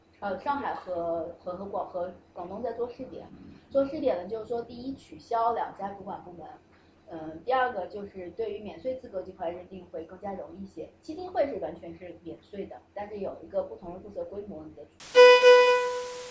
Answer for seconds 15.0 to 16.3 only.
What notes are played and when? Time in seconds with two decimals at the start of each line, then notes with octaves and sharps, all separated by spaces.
15.15 B4
15.44 B4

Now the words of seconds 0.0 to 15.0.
呃，上海和和和广和广东在做试点。做试点呢，就是说第一取消两家主管部门，嗯，第二个就是对于免税资格这块认定会更加容易一些。基金会是完全是免税的，但是有一个不同的注册规模，你的